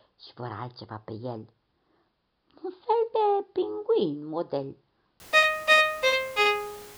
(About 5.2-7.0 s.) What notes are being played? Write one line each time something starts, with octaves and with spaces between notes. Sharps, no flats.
D#5
D#5
C5
G#4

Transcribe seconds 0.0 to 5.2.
și fără altceva pe el. Un fel de pinguin model.